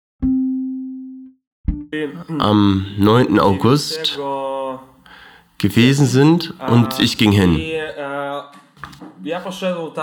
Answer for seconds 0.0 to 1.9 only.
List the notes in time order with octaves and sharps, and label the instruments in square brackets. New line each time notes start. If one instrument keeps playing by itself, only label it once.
[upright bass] C4
D4